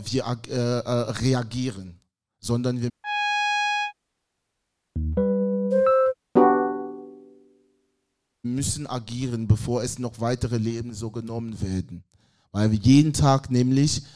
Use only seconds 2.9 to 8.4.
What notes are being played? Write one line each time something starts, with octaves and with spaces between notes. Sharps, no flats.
G#5
D#2
G3 B4
C5
E6
B3 D4 F#4 G4 B4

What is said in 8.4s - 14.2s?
müssen agieren, bevor es noch weitere Leben so genommen werden. Weil wir jeden Tag nämlich